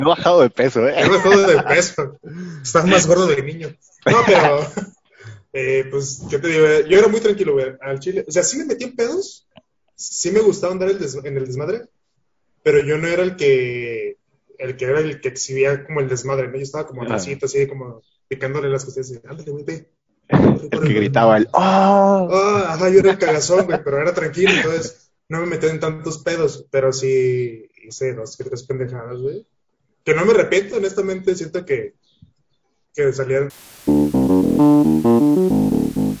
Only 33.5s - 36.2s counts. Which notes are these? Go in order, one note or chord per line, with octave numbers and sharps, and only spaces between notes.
D2
C2
F#2
E1
D3
D#2
A#2
D3
F#3
G#1
D1
G#1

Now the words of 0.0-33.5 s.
he bajado de peso, ¿eh? He bajado de peso. Estás más gordo de niño. No, pero. eh, pues, ¿qué te digo? Yo era muy tranquilo, güey, al chile. O sea, sí me metí en pedos. Sí me gustaba andar el en el desmadre. Pero yo no era el que. El que era el que exhibía como el desmadre, ¿no? Yo estaba como atrásito, así como picándole las y ándale, güey, ve. El que gritaba el ¡Oh! Ah, ajá, yo era el cagazón, güey, pero era tranquilo, entonces no me metí en tantos pedos, pero sí hice dos que tres pendejadas, güey. Que no me arrepiento, honestamente, siento que, que salían